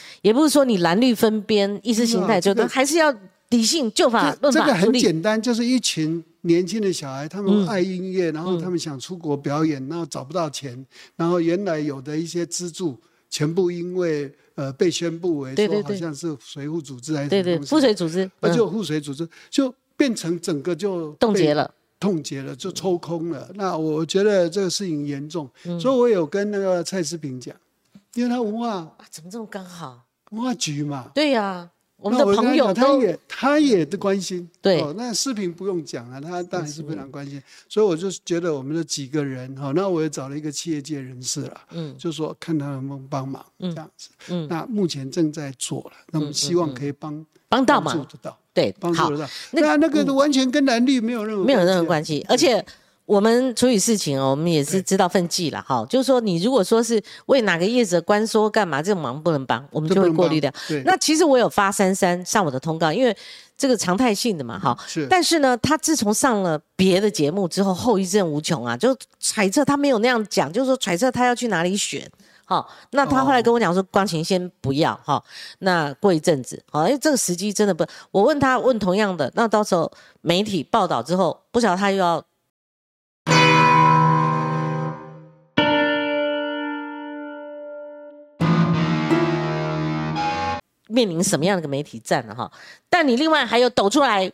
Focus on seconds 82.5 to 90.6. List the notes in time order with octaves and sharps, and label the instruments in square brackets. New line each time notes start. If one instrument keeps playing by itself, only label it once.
[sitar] D#2 C3 B4
[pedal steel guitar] D4 A#4
[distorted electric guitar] A2 D3 [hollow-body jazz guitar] E3 F3
[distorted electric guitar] D#3 A#3
[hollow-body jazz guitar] E4 F4 E5
[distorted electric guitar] B3 G#5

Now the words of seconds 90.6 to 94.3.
面临什么样的个媒体战了哈？但你另外还有抖出来，